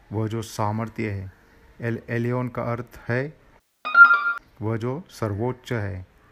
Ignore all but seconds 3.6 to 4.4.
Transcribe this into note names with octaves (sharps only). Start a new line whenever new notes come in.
D#6
F6
D#6
D6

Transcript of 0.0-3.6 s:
वह जो सामर्थ्य है। एल एलियोन का अर्थ है,